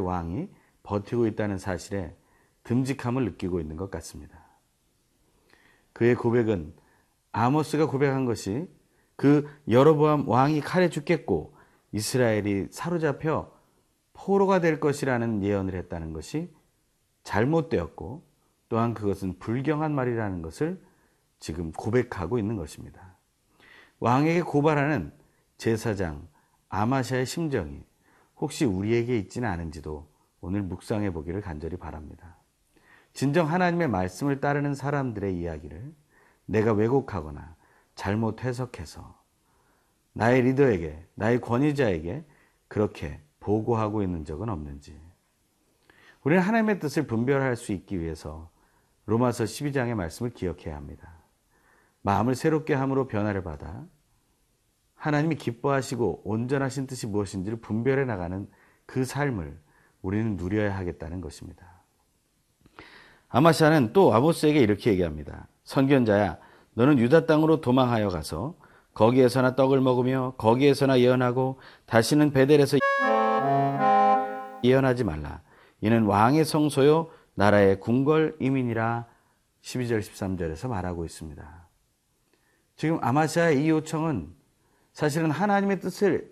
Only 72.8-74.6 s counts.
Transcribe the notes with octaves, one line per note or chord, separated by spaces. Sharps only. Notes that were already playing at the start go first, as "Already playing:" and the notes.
Already playing: C#5
A3 C4
C#3
G#3 C4